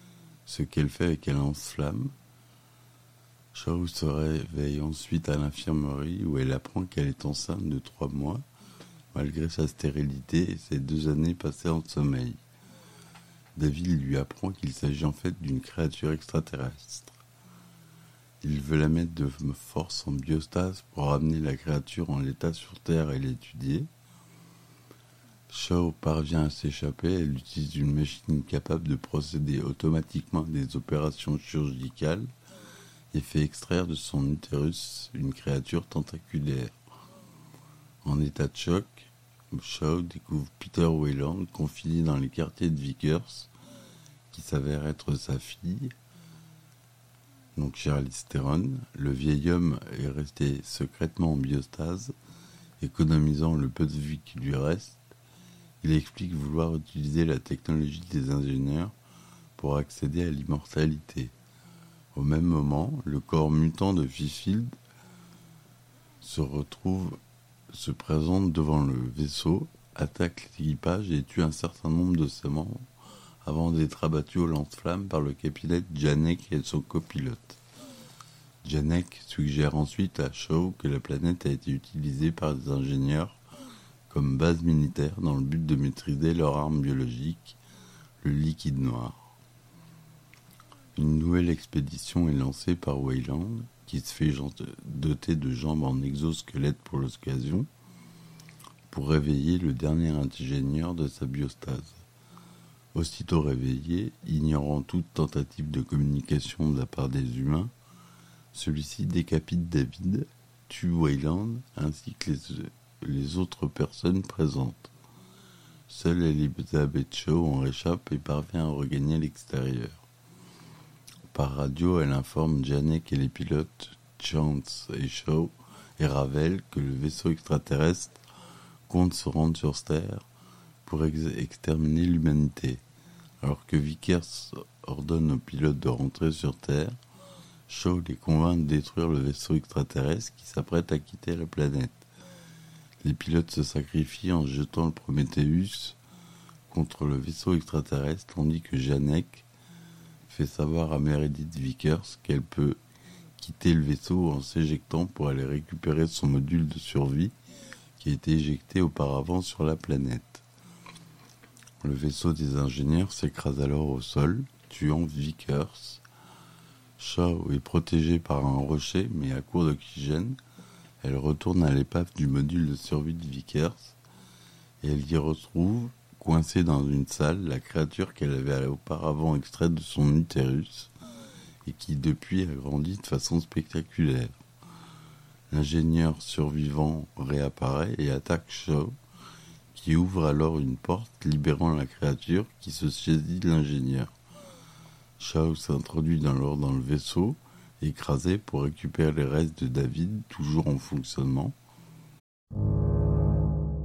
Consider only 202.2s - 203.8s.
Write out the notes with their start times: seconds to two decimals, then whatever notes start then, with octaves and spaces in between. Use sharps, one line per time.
202.53 G#1 C#2